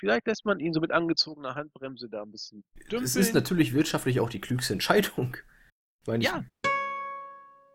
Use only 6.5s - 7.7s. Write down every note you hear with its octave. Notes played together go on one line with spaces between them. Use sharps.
C#5